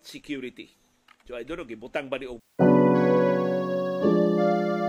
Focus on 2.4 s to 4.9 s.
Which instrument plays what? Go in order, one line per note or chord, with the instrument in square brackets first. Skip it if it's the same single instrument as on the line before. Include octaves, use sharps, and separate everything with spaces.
[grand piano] C#3 F#3 B3 D4 [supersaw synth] B4
[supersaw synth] C#5
[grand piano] F3 G#3 D4 [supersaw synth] D5
[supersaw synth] F5